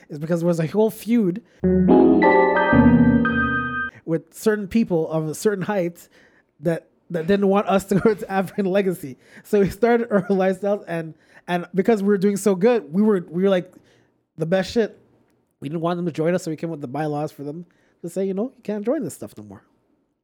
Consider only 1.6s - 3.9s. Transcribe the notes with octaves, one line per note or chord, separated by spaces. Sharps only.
E2 F#3
A3 C4 D#4 E4 F#4 G#4
G4 C5 D5 A5 B6
D5 A5 A#5 D#6 G6
E2 C3 A#3 B3 C#4
D#6 G6